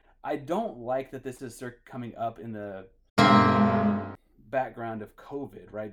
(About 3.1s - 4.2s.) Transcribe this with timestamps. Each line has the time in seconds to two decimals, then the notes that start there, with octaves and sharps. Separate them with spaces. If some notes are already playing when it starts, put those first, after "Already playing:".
3.18 B1 G2 G#3 A#3 C4 E5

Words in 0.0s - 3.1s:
I don't like that this is coming up in the